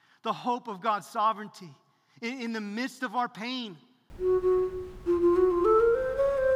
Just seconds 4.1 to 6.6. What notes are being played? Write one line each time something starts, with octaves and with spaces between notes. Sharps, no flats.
F#4
F#4
F4
F4
F#4
F4
A4
A#4
C5
C#5
C5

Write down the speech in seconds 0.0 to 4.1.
The hope of God's sovereignty. In, in the midst of our pain,